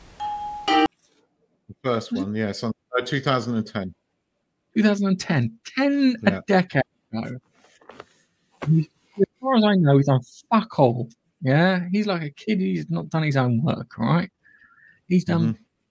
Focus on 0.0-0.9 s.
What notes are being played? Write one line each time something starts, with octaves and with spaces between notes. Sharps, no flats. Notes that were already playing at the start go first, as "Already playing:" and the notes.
G#5
D#4 E4 G4 A#4